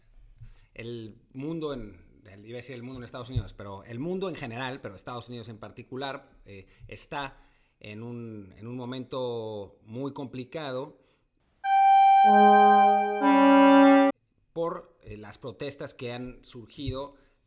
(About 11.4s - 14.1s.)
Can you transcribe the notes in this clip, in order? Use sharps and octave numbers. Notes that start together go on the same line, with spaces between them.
G5
G#3
G3 C#4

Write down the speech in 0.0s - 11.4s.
el mundo en, iba a decir el mundo en Estados Unidos, pero el mundo en general, pero Estados Unidos en particular, eh, está en un, en un momento muy complicado